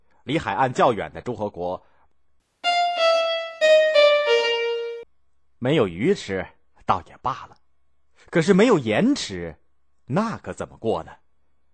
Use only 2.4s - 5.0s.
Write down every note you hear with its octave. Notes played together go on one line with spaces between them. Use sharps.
F5
E5
D#5
D5
A#4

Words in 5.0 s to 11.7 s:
没有鱼吃，倒也罢了。可是没有盐吃，那可怎么过呢？